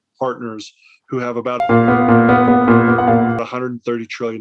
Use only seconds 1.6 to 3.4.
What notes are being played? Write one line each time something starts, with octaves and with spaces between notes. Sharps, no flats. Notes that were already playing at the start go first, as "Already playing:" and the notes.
Already playing: F5
A#2
B3
A#2
B3
B3
A#2
B3
F#5
A#2 F5